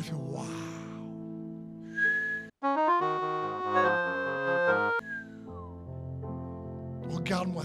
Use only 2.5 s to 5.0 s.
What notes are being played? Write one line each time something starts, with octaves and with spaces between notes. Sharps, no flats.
C#4
D#4
F4
D#3 F#4
D#3
G#2
G#2
C#5
F3 C5
F#2
C#3
F3
G#2 A#4